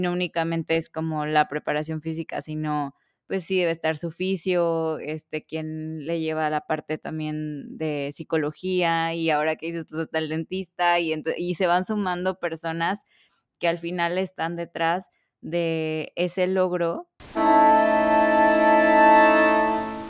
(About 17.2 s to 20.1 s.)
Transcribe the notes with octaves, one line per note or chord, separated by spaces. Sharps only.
A3 C#4 D#4 E4 A5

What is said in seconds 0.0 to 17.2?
no únicamente es como la preparación física, sino pues sí debe estar su oficio, este, quien le lleva la parte también de psicología y ahora que dices, pues hasta el dentista y, se van sumando personas que al final están detrás de ese logro